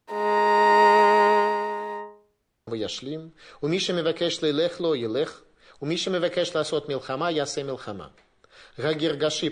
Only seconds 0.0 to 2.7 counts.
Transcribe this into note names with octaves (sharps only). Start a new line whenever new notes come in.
G#3 A#5